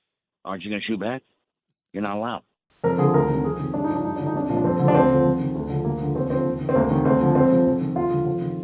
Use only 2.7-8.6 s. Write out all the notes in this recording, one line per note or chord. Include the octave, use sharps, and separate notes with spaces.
F2 A#4
D3 F3 G#4
D2 A#4
C3 D#3
F2 G#4
C3 D#3
G2 D4
F3 D#4
D4
G2 D#4
D3 F3 D4
D#4
C2 D4
A#2 F3
D4
F2 C4
D3 F3
D4
D2 C4
D3 F3
F2
D#3
D2
D3 F3
D2 A#3
D3 F3
D#2 C4
D3 F3 C4
D#2
D#3
C4
D2 A#3
C3 D#3
D2 C4
D3 F3
F2 C4
C3 F3
F2
D#3
D#2 F4
D3 F3
F2 F4
D#3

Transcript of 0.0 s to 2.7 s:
Aren't you going to shoot back? You're not allowed.